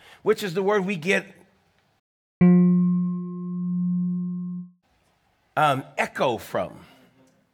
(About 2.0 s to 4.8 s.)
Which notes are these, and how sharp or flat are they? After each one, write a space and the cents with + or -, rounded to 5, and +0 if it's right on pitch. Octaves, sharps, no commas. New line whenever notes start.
F3 +35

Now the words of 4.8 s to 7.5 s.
um, echo from.